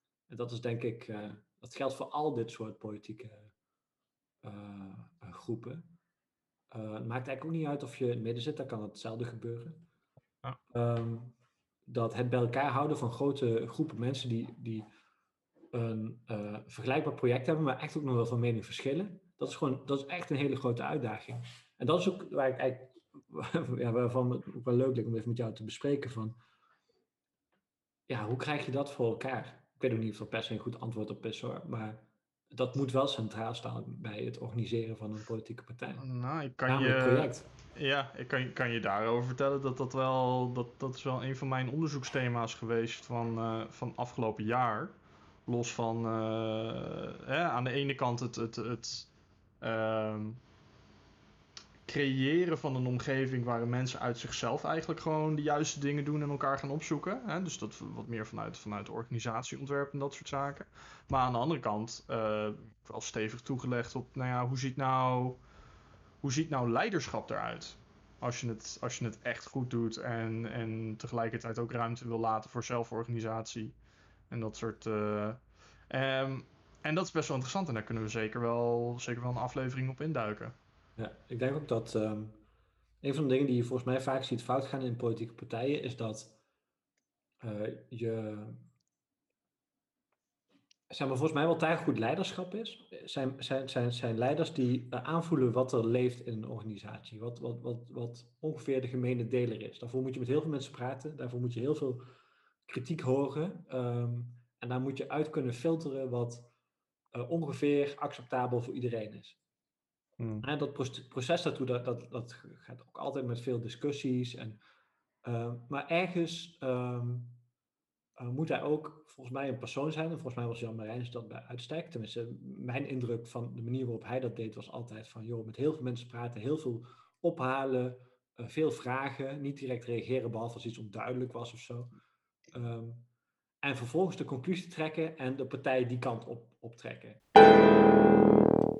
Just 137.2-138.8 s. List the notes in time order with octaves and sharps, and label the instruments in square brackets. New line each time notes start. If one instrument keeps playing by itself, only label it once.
[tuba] D#1 [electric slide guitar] G#3 E4 [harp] A4 B4 [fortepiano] G5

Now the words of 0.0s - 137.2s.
En dat is denk ik, dat geldt voor al dit soort politieke eh, eh, groepen. Eh, het maakt eigenlijk ook niet uit of je in het midden zit, dan kan hetzelfde gebeuren. Ehm, dat het bij elkaar houden van grote groepen mensen die, die een vergelijkbaar project hebben, maar echt ook nog wel van mening verschillen. Dat is gewoon, dat is echt een hele grote uitdaging. En dat is ook waar ik eigenlijk, ja, waarvan het ook wel leuk lijkt om even met jou te bespreken van, ja, hoe krijg je dat voor elkaar? Ik weet ook niet of er per se een goed antwoord op is hoor, maar dat moet wel centraal staan bij het organiseren van een politieke partij. Nou, ik kan je, project. Ja, ik kan, kan je daarover vertellen dat dat wel, dat, dat is wel een van mijn onderzoeksthema's geweest van, uh, van afgelopen jaar. Los van uh, aan de ene kant het, het, het uh, creëren van een omgeving waarin mensen uit zichzelf eigenlijk gewoon de juiste dingen doen en elkaar gaan opzoeken. Hè? Dus dat wat meer vanuit, vanuit organisatieontwerp en dat soort zaken. Maar aan de andere kant, uh, wel stevig toegelegd op, nou ja, hoe ziet nou, hoe ziet nou leiderschap eruit? Als je het, als je het echt goed doet en, en tegelijkertijd ook ruimte wil laten voor zelforganisatie en dat soort. Uh, en dat is best wel interessant en daar kunnen we zeker wel, zeker wel een aflevering op induiken. Ja, ik denk ook dat ehm, een van de dingen die je volgens mij vaak ziet fout gaan in politieke partijen, is dat uh, je zeg maar, volgens mij wel tijd goed leiderschap is, zijn, zijn, zijn, zijn leiders die eh, aanvoelen wat er leeft in een organisatie. Wat, wat, wat, wat ongeveer de gemene deler is. Daarvoor moet je met heel veel mensen praten. Daarvoor moet je heel veel kritiek horen. Ehm, en daar moet je uit kunnen filteren wat uh, ongeveer acceptabel voor iedereen is. En dat proces daartoe, dat, dat, dat gaat ook altijd met veel discussies. En, uh, maar ergens um, uh, moet hij ook volgens mij een persoon zijn. En volgens mij was Jan Marijns dat bij uitstek. Tenminste, mijn indruk van de manier waarop hij dat deed was altijd van... joh, met heel veel mensen praten, heel veel ophalen, uh, veel vragen. Niet direct reageren, behalve als iets onduidelijk was of zo. Um, en vervolgens de conclusie trekken en de partij die kant op, optrekken.